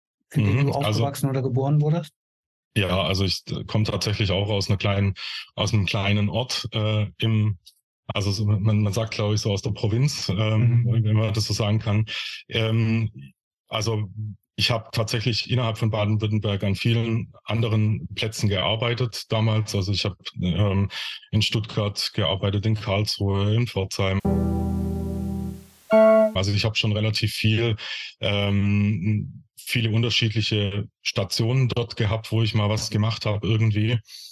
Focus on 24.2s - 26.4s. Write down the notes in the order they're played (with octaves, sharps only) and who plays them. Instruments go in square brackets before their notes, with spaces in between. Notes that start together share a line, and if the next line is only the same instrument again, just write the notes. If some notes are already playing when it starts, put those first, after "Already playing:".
[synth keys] E2 B2 G3
[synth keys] A3 C#6 F6 [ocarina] E5